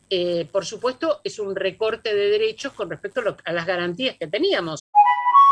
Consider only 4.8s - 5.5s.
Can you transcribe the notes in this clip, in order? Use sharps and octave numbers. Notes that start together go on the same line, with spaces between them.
G#5
B5
B5
C#6